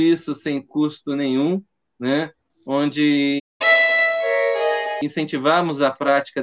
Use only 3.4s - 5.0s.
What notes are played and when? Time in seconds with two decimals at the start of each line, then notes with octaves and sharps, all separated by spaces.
3.61 E5
4.21 A#4 C#5
4.56 G#4 D#5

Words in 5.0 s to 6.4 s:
incentivamos a prática